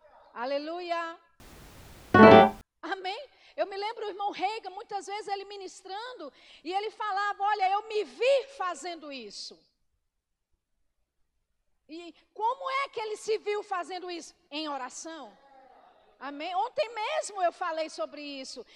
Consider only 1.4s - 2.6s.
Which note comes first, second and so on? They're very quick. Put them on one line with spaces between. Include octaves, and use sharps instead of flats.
F#4 A3 E4 F#3 G4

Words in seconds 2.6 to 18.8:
Amém? Eu me lembro o irmão Reiga, muitas vezes ele ministrando, e ele falava: Olha, eu me vi fazendo isso. E como é que ele se viu fazendo isso? Em oração. Amém? Ontem mesmo eu falei sobre isso.